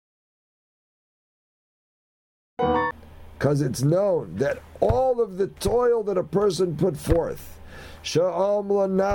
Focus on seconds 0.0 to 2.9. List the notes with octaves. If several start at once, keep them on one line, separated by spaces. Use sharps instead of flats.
D#2 B3 B4 F#5
A#5 C#6 A6